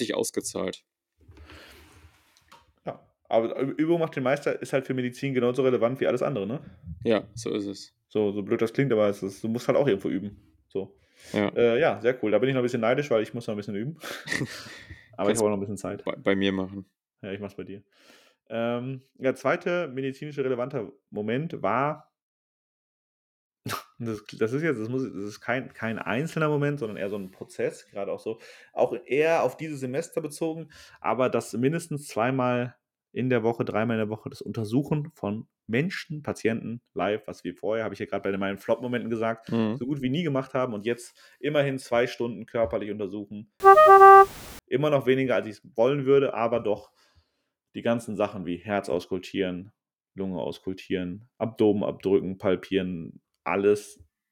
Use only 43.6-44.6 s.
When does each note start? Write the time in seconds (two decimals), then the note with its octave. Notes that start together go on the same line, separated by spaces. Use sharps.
43.65 G4
43.76 D#5
43.88 G4
44.00 G4